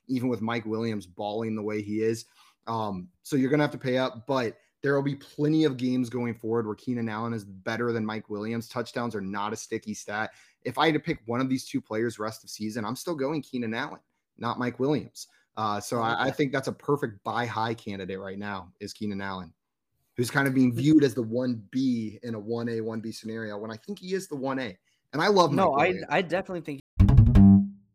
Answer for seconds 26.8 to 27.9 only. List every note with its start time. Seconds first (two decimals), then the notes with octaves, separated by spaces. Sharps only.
27.00 G2
27.08 C#3
27.17 A2
27.26 B2
27.35 G2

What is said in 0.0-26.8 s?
even with Mike Williams balling the way he is. Um, so you're going to have to pay up, but there will be plenty of games going forward where Keenan Allen is better than Mike Williams. Touchdowns are not a sticky stat. If I had to pick one of these two players rest of season, I'm still going Keenan Allen, not Mike Williams. Uh, so I, I, think that's a perfect buy high candidate right now is Keenan Allen, who's kind of being viewed as the one B in a one A one B scenario when I think he is the one A. And I love no, I I definitely think